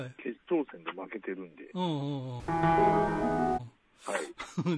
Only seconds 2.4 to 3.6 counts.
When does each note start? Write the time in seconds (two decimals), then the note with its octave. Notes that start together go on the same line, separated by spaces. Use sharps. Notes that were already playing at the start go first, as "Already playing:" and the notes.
2.48 E3
2.63 E3
2.78 G#3
2.93 D#4
3.07 E3
3.22 B3
3.38 F#4